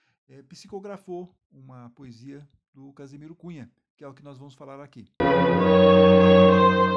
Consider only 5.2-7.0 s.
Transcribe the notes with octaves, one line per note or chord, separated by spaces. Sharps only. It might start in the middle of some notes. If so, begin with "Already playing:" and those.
Already playing: F2 C#3 F3 B4
F#2 D#3 C#5
C#5
C5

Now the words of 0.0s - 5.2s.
é, psicografou uma poesia do Casimiro Cunha, que é o que nós vamos falar aqui.